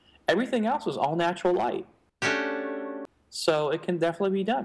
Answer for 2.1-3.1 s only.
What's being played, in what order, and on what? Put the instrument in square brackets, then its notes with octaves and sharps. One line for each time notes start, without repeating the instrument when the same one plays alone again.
[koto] A3 C#4 D4 F#4 G4